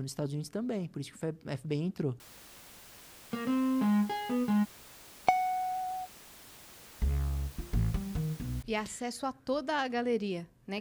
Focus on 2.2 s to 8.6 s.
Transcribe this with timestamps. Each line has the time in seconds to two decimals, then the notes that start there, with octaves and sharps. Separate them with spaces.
3.33 A#3
3.47 C4
3.81 G#3
4.10 G#4
4.29 B3
4.48 G#3
5.29 F#5
7.02 C#2
7.58 F4
7.73 A1
7.94 G3
8.15 D#3
8.40 B1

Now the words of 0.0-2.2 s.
nos Estados Unidos também. Por isso que o FBI entrou.